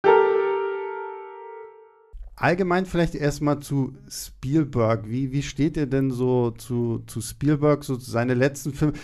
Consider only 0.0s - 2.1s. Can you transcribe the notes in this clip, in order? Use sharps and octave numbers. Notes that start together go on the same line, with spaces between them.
G4 A4 A#4